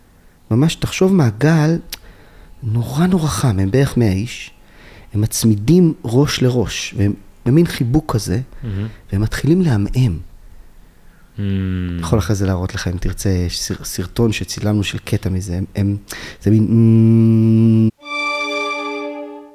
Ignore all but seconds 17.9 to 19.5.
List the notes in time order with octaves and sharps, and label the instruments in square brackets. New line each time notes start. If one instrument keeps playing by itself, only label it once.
[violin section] D4 G#4 D6